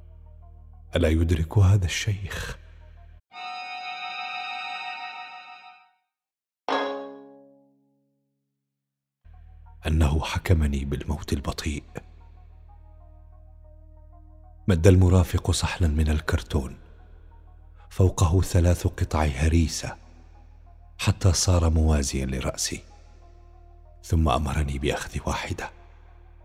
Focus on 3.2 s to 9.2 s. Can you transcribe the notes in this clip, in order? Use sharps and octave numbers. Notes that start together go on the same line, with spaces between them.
F#5 G5 A#5 D#6 E6
C#3 G#3 C#5